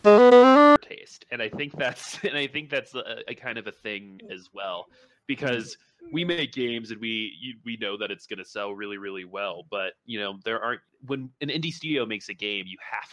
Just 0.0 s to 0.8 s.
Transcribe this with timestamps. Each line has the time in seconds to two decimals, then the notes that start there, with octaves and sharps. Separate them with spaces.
0.06 G#3
0.18 B3
0.32 B3
0.43 C4
0.56 D4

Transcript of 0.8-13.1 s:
taste, and I think that's, and I think that's a, a kind of a thing as well, because we make games and we you, we know that it's going to sell really, really well, but you know there aren't when an indie studio makes a game, you have